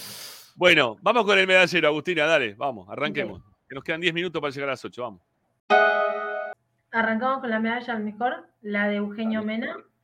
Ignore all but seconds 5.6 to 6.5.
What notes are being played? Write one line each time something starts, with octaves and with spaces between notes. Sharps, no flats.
G#4 D#5 E5 F#5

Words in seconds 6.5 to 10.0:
Arrancamos con la medalla al mejor, la de Eugenio Mena,